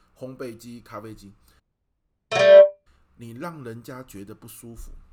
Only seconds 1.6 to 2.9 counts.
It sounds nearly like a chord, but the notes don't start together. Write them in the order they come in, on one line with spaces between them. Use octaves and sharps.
A3 F#3 G3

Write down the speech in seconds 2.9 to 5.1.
你让人家觉得不舒服，